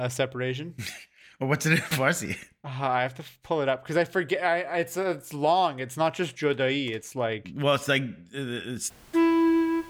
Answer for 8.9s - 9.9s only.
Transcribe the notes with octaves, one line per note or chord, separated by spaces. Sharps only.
E4